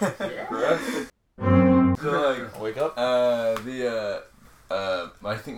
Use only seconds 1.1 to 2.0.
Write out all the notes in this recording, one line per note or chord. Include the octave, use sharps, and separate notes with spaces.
F#2 C4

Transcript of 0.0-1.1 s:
Yeah.